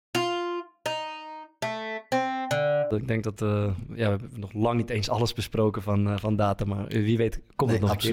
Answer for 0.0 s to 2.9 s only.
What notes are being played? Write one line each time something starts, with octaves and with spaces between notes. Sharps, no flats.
F4
D#4
A3
C4
D3